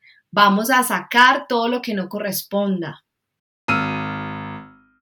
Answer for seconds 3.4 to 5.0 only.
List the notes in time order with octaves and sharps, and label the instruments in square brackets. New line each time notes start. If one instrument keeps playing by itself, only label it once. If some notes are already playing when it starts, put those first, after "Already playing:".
[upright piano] G#1 E6 F6 D#7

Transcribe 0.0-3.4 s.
vamos a sacar todo lo que no corresponda,